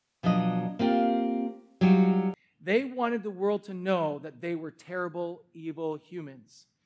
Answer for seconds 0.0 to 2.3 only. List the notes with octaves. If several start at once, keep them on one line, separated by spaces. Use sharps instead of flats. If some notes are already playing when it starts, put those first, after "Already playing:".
B2 F3 F#3 D4 D#5
A#3 C4 F4 G4
F#3 G3 D#4 F4 F#4